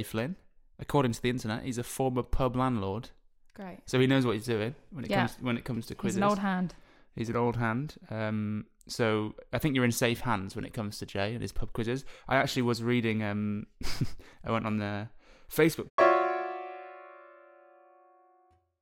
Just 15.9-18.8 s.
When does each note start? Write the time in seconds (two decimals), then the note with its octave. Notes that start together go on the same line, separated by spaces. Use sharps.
15.98 F4 F#4 C#5 D5 E5 C#6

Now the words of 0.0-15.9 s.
Flynn. According to the internet, he's a former pub landlord, Great. so he knows what he's doing when it Yeah. comes when it comes to quizzes. He's an old hand. He's an old hand. Um, so I think you're in safe hands when it comes to Jay and his pub quizzes. I actually was reading. Um, I went on their Facebook